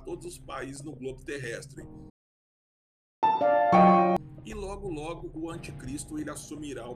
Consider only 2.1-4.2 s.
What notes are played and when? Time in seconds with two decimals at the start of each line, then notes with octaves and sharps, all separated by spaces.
3.23 A5
3.41 D5 F5
3.72 F#3 F4 D#5 G5 C#6